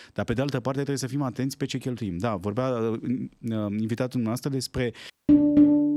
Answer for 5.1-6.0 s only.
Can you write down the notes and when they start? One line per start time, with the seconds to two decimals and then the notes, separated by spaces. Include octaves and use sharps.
5.29 D4
5.57 D4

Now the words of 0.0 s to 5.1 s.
Dar pe de altă parte trebuie să fim atenți pe ce cheltuim. Da, vorbea uh, uh, invitatul dumneavoastră despre